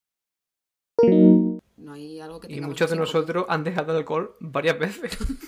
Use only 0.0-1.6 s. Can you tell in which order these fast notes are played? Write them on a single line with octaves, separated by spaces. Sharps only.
A#4 A#3 F#3 D#4